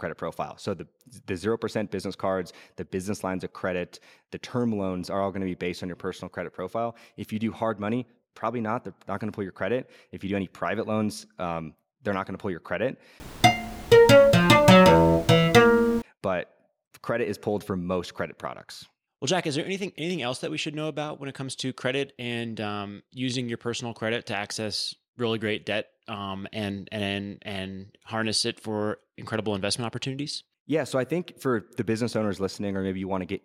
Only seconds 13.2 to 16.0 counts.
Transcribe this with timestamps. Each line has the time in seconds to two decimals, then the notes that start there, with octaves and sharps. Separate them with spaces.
13.44 F5
13.92 A#4
14.09 C#4
14.33 F3
14.50 D4
14.68 F#3
14.86 E2
15.29 E3
15.55 A#3